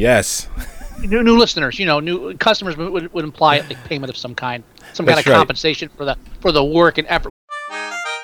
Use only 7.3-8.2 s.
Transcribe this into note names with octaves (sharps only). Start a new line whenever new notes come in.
D5
G#3 D#4 G4
F5
A#4 D#5 G5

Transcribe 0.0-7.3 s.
yes. new, new listeners. You know, new customers would, would imply like payment of some kind, some kind That's of right. compensation for the for the work and effort